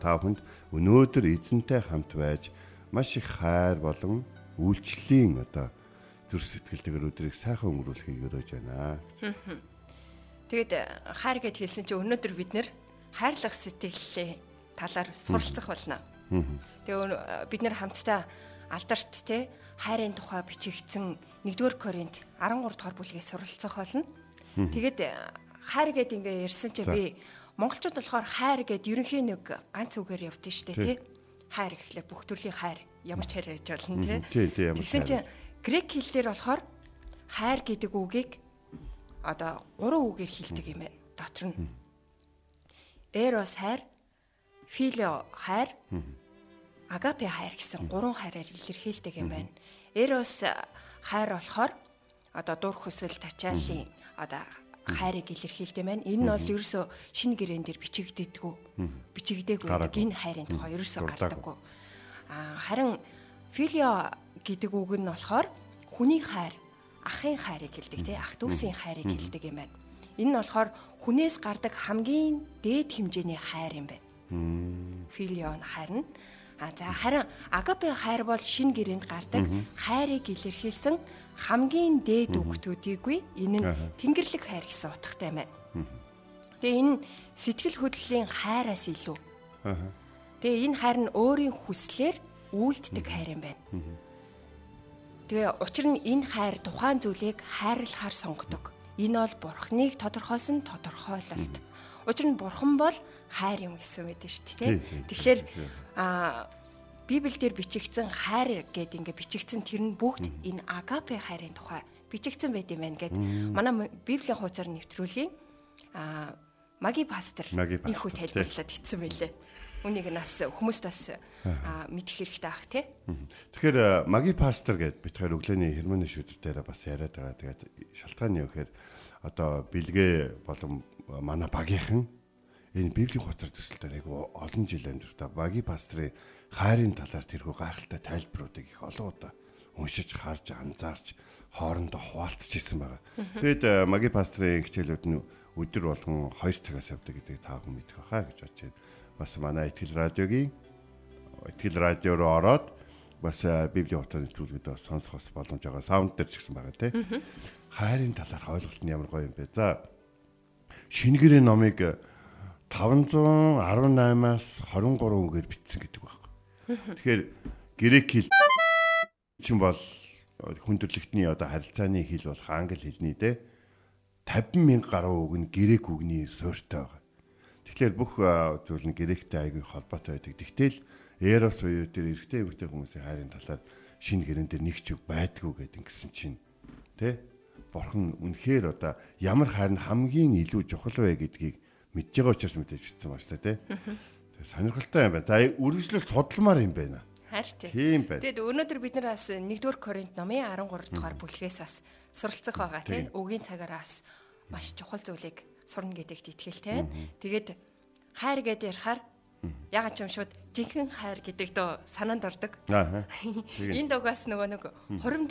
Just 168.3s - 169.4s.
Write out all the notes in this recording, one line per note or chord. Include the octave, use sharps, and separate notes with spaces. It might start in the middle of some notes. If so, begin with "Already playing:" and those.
G5
D5
C6
E5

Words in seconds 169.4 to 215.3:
чинь бол хүндрэлтний одоо харилцааны хэл болох англи хэлний дээ 50 мянга гаруй үг нь грек үгний суурьтай байгаа. Тэгэхээр бүх зүйл нь гректэй аягүй холбоотой байдаг. Тэгтэл Эрос уу дээр эрэгтэй эмэгтэй хүмүүсийн хайрын талаар шинэ гэрэн дээр нэг ч үг байдгүй гэдэг ингэсэн чинь тэ бурхан үнэхээр одоо ямар хайр нь хамгийн илүү чухал вэ гэдгийг мэдж байгаа учраас мэдээж бичсэн байна шүү дээ тий. Сонирхолтой юм байна. За үргэлжлэл судалмаар юм байна. Харин тийм байна. Тэгэд өнөөдөр бид нар бас 1-р Коринт номын 13 дугаар бүлгээс бас суралцах байгаа тий. Үгийн цагаараа бас маш чухал зүйлийг сурна гэдэгт итгэлтэй. Тэгээд хайр гэдээ ярихаар Ягаад ч юм шууд жинхэнэ хайр гэдэг дөө санаанд ордог. Аа. Энэ дугаас нөгөө нэг хурим